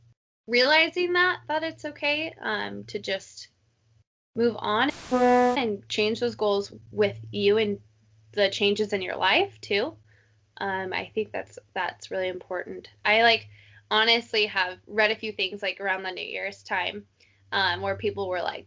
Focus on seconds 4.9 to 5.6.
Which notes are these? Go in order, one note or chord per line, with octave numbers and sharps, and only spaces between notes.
B3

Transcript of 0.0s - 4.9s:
realizing that that it's okay um to just move on